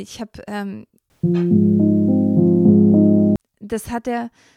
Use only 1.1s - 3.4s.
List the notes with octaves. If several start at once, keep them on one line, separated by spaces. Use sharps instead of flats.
F3
G#2
D#4
C4
F3
G#2
D#4